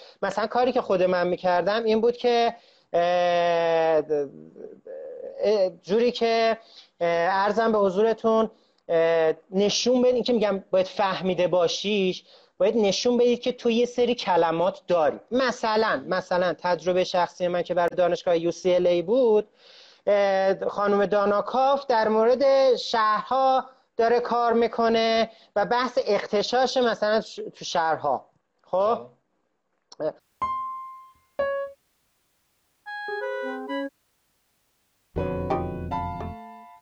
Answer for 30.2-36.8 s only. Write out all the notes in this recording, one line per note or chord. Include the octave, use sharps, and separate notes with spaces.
C6
C#5
G#5
G4 G#4
B4 C5
C4
C#4 C#5 B5
E1 F2 D3 F#4 B4 C#5
F3 D#4 G4
F5 A5 B5
A3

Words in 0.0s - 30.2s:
مثلا کاری که خود من می‌کردم این بود که جوری که ارزم به حضورتون نشون بدید که میگم باید فهمیده باشیش باید نشون بدید که تو یه سری کلمات داری. مثلا مثلا تجربه شخصی من که برای دانشگاه UCLA بود خانم داناکاف در مورد شهرها داره کار می‌کنه و بحث اختشاش مثلا تو شهرها. خب؟